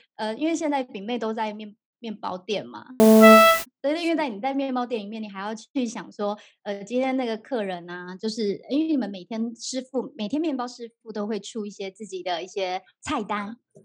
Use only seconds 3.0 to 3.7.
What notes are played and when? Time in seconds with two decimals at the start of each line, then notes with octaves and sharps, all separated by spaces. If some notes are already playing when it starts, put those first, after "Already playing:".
Already playing: A3
3.22 E5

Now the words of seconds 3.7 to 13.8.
所以因为在你在面包店里面，你还要去想说，呃，今天那个客人呢、啊，就是因为你们每天师傅每天面包师傅都会出一些自己的一些菜单，